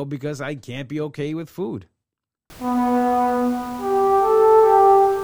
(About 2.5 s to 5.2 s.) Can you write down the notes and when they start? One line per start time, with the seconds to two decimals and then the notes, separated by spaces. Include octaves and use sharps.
2.61 B3
3.81 G4
4.22 A4
4.61 G4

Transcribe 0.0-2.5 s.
because I can't be okay with food.